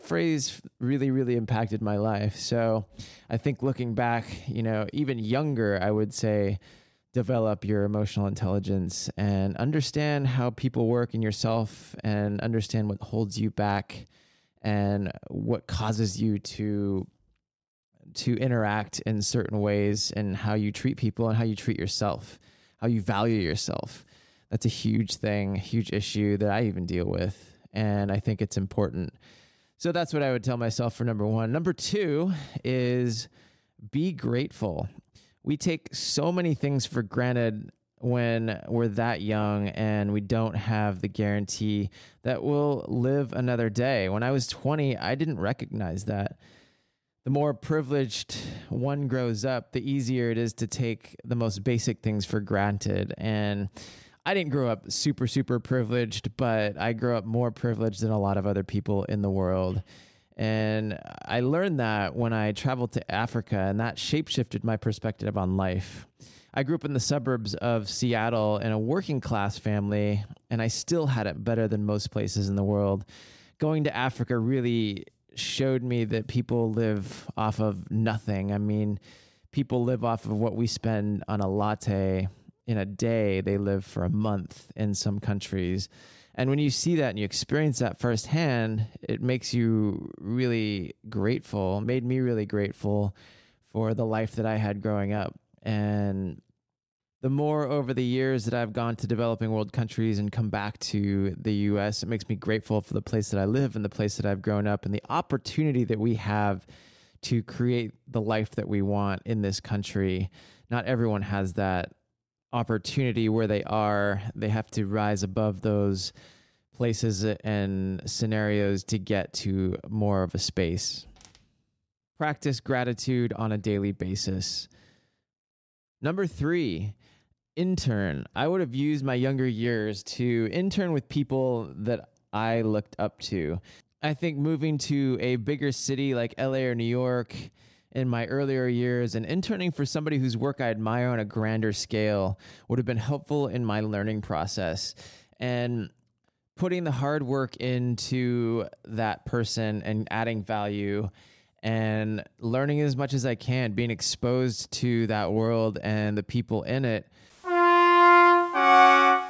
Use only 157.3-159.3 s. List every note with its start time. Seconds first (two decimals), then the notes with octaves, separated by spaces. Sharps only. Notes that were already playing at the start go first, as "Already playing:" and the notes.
157.47 F4
158.56 C#4 F#4 F#5 D6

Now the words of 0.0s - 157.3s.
phrase really, really impacted my life. So I think looking back, you know, even younger, I would say develop your emotional intelligence and understand how people work in yourself and understand what holds you back and what causes you to to interact in certain ways and how you treat people and how you treat yourself, how you value yourself that's a huge thing, huge issue that I even deal with. And I think it's important. So that's what I would tell myself for number one. Number two is be grateful. We take so many things for granted when we're that young and we don't have the guarantee that we'll live another day. When I was 20, I didn't recognize that. The more privileged one grows up, the easier it is to take the most basic things for granted. And I didn't grow up super, super privileged, but I grew up more privileged than a lot of other people in the world. And I learned that when I traveled to Africa, and that shapeshifted my perspective on life. I grew up in the suburbs of Seattle in a working class family, and I still had it better than most places in the world. Going to Africa really showed me that people live off of nothing. I mean, people live off of what we spend on a latte in a day, they live for a month in some countries. And when you see that and you experience that firsthand, it makes you really grateful, made me really grateful for the life that I had growing up. And the more over the years that I've gone to developing world countries and come back to the US, it makes me grateful for the place that I live and the place that I've grown up and the opportunity that we have to create the life that we want in this country. Not everyone has that opportunity where they are, they have to rise above those places and scenarios to get to more of a space. Practice gratitude on a daily basis. Number three, intern. I would have used my younger years to intern with people that I looked up to. I think moving to a bigger city like LA or New York in my earlier years, and interning for somebody whose work I admire on a grander scale would have been helpful in my learning process. And putting the hard work into that person and adding value and learning as much as I can, being exposed to that world and the people in it,